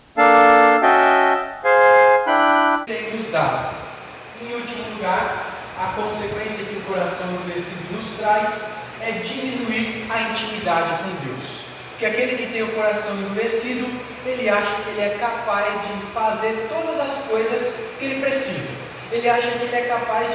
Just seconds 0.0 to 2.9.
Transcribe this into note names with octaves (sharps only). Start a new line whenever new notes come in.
A#3 D4 A4 F5 A5
C#4 F#4 D#5 E5 G5 A5
G#4 C5 F5 G#5
D4 E4 G5 B5 F#6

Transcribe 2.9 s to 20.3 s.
tem nos dado. Em último lugar, a consequência que o coração endurecido nos traz é diminuir a intimidade com Deus. Porque aquele que tem o coração endurecido, ele acha que ele é capaz de fazer todas as coisas que ele precisa. Ele acha que ele é capaz